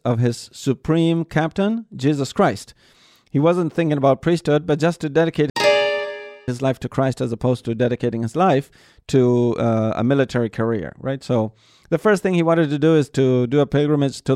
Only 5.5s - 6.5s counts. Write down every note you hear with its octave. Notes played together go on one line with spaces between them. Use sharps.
G#4 D5 A#5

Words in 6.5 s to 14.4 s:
his life to Christ as opposed to dedicating his life to uh, a military career, right? So the first thing he wanted to do is to do a pilgrimage to